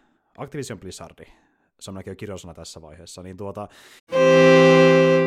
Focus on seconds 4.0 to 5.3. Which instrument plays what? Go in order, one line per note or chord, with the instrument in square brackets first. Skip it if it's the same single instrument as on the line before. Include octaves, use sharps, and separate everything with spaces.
[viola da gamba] E3 C4 G4 [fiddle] C5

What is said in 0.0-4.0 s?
Activision Blizzard, se on jo kirjosana tässä vaiheessa, niin tuota,